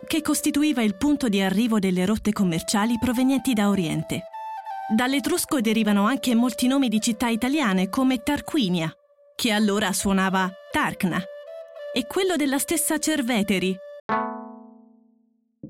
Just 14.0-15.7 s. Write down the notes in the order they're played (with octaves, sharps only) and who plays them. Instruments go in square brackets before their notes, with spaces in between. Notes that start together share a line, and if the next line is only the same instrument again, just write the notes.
[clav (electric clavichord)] A3 B3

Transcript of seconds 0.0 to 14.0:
che costituiva il punto di arrivo delle rotte commerciali provenienti da Oriente. Dall'etrusco derivano anche molti nomi di città italiane come Tarquinia, che allora suonava Tarkna, e quello della stessa Cerveteri,